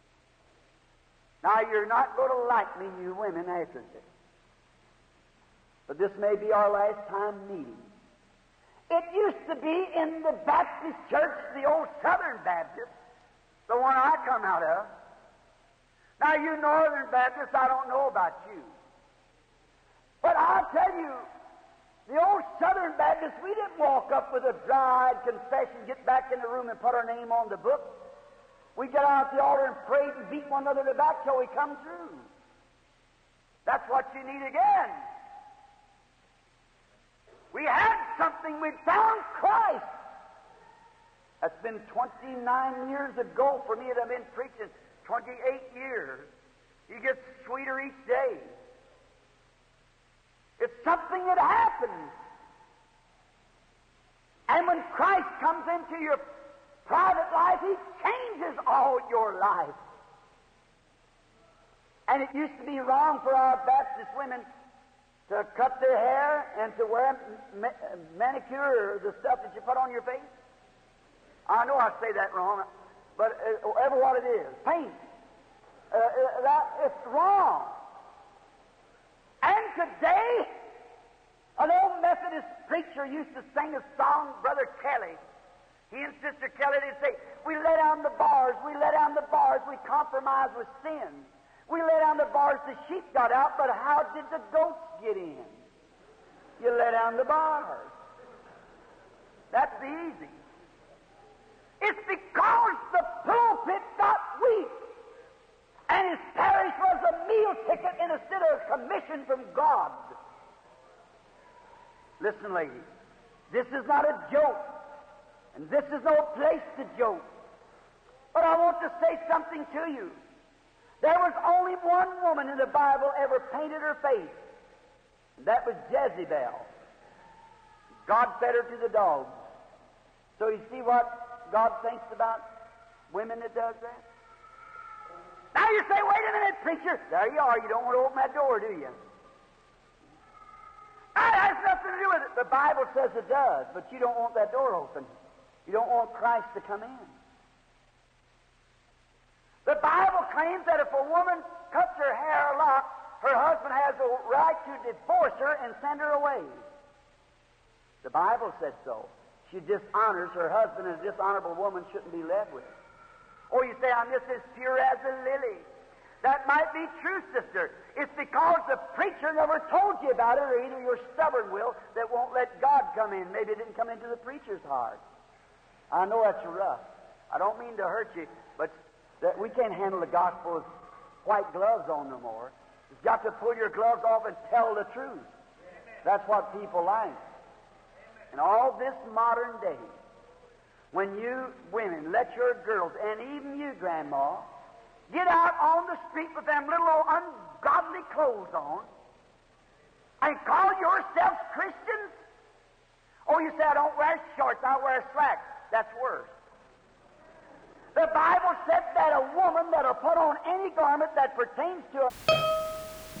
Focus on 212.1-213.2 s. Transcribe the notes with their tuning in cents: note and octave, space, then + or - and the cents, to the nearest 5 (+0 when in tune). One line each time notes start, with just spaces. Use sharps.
D#5 +35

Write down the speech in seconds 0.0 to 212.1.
Now, you're not going to like me, you women, after this. But this may be our last time meeting. It used to be in the Baptist church, the old Southern Baptist, the one I come out of. Now, you Northern Baptists, I don't know about you. But I'll tell you, the old Southern Baptists, we didn't walk up with a dry confession, get back in the room and put our name on the book. We get out the altar and prayed and beat one another in the back till we come through. That's what you need again. We had something. We'd found Christ. That's been 29 years ago for me that I've been preaching. 28 years. He gets sweeter each day. It's something that happens. And when Christ comes into your private life, He changes all your life. And it used to be wrong for our Baptist women to cut their hair and to wear ma- manicure, the stuff that you put on your face. I know I say that wrong, but uh, whatever what it is, paint. Uh, uh, that it's wrong. And today, an old Methodist preacher used to sing a song, Brother Kelly. He and Sister Kelly, they'd say, We let down the bars, we let down the bars, we compromise with sin. We let down the bars, the sheep got out, but how did the goats get in? You let down the bars. That's easy. It's because the pulpit got weak and his parish was a meal ticket instead of a commission from God. Listen, ladies, this is not a joke, and this is no place to joke. But I want to say something to you. There was only one woman in the Bible ever painted her face, and that was Jezebel. God fed her to the dogs. So you see what God thinks about women that does that? Now you say, wait a minute, preacher. There you are. You don't want to open that door, do you? That has nothing to do with it. The Bible says it does, but you don't want that door open. You don't want Christ to come in. The Bible claims that if a woman cuts her hair a lot, her husband has a right to divorce her and send her away. The Bible says so. She dishonors her husband, and a dishonorable woman shouldn't be led with. Or you say, I'm just as pure as a lily. That might be true, sister. It's because the preacher never told you about it, or either your stubborn will that won't let God come in. Maybe it didn't come into the preacher's heart. I know that's rough. I don't mean to hurt you, but that we can't handle the gospel with white gloves on no more. You've got to pull your gloves off and tell the truth. That's what people like. In all this modern day, when you women let your girls, and even you, Grandma, get out on the street with them little old ungodly clothes on and call yourselves Christians? Oh, you say, I don't wear shorts, I wear slacks. That's worse. The Bible said that a woman that'll put on any garment that pertains to a